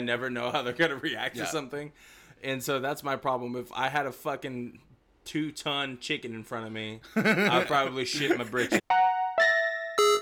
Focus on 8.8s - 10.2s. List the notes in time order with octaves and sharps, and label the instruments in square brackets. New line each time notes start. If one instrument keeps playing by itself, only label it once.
[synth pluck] F#5 A#5
E5 A6 A#6
[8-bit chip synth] G#4 E6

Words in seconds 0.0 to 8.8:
I never know how they're gonna react Yeah. to something, and so that's my problem. If I had a fucking two ton chicken in front of me, I'd probably shit my britches.